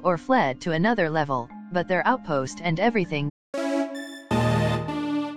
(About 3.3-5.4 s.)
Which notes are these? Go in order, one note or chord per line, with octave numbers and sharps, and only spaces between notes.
C#4 E4
A6
D#2 A#2 G#3 D#5 A5 A6
D4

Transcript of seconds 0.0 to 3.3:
or fled to another level, but their outpost and everything